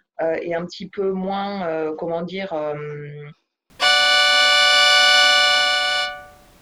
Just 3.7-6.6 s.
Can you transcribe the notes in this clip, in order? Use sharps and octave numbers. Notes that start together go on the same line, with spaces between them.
D5 F#5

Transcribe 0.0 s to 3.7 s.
euh, est un petit peu moins, euh, comment dire, euh,